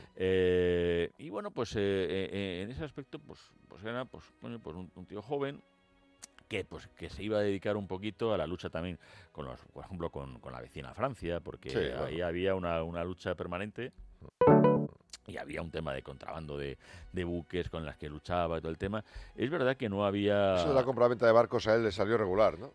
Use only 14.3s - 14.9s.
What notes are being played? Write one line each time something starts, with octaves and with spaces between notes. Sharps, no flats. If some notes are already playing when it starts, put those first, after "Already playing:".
B4
D3 F#3 A3 A4
B4